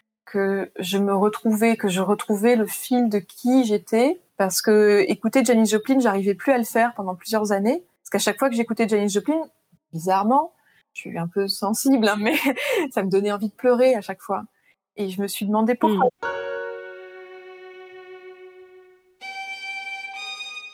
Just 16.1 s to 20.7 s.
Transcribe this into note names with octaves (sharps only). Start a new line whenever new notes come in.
F#4 A#4 C#5 F6 F#6
G5
D#6